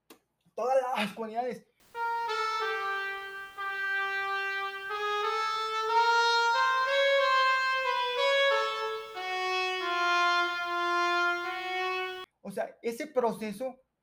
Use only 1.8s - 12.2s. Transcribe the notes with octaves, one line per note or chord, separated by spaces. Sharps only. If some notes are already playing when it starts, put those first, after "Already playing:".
A#4
A4
G4
G4
G#4
A4
A#4
C5
C#5
C5
B4
C#5
A4
F#4
F4
F4
F#4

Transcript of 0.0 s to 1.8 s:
todas las cualidades.